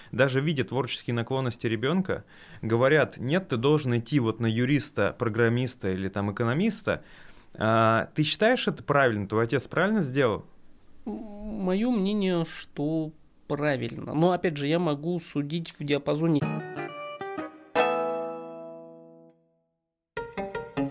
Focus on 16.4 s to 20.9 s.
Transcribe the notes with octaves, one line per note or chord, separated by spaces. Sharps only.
D#3 F#3 A3 D#4 G#5
F#4
D3 F4 G4
D5
G4
D#4 F#4 G#4 B4 C#5
E3 A3 B3 E5
A#4
G3
A#4
C#3